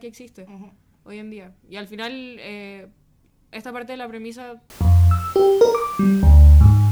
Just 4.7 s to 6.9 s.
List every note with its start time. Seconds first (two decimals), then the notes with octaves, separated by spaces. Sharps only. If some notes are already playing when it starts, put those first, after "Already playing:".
4.81 F2
5.11 E6
5.36 G4
5.61 A#4
5.75 D6
5.99 G3
6.23 D2
6.61 G#2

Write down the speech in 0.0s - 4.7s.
que existe hoy en día. Y al final, eh, esta parte de la premisa